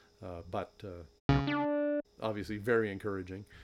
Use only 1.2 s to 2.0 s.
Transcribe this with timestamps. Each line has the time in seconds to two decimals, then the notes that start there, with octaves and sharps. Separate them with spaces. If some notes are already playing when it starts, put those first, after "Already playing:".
1.29 B1 C#3
1.47 D4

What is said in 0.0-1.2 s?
uh, but uh,